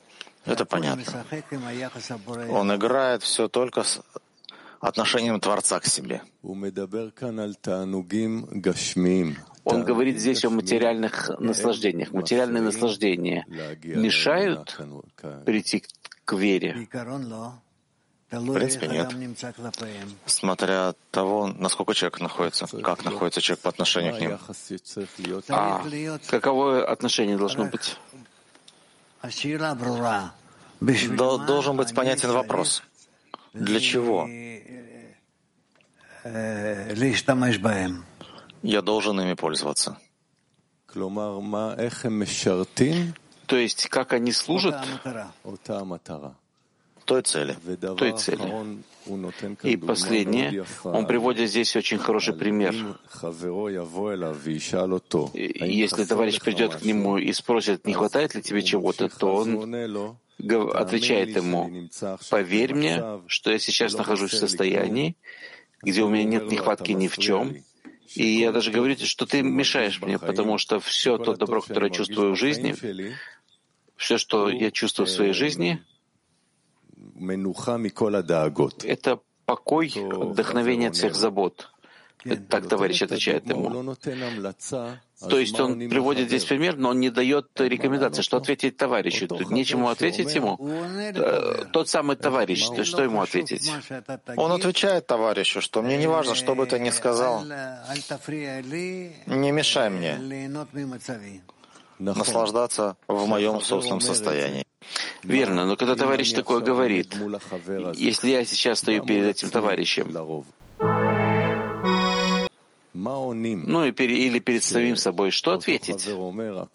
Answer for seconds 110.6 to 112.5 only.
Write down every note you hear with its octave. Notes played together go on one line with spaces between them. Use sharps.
A2 E3 G#3 A4
F#3 B4 C#6 A#6 D#7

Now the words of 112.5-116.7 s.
ну и пере, или перед самим собой, что ответить?